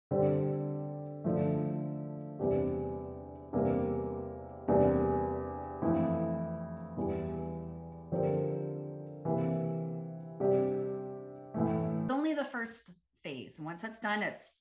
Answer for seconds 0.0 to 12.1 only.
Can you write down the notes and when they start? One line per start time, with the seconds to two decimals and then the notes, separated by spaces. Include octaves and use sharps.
0.11 D3 G3 C4
1.24 D3 F3 A3
2.39 E2 C3 G3 D4 G4
3.53 E2 C3 G3 A#3
4.68 E2 C3 G3 A#3 D4
5.82 F2 E3 A3 E4
6.97 E2 E3 G3
8.12 D3 F3 C4 G4 A#4
9.25 C3 E3 A#3
10.40 C3 G3 D4 G4
11.54 A2 E3 A3